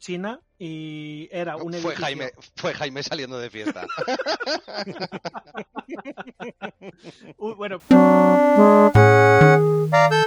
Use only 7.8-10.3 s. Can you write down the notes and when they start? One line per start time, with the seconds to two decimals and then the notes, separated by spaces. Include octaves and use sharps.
7.91 F#3 C4 D4
8.56 G#3
8.95 A2 C#4 G#4 F#5
9.41 D#3
9.93 D5 F5 A#5
10.11 A4 E6 G6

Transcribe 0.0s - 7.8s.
China y era un Fue edificio- Jaime, fue Jaime saliendo de fiesta. bueno,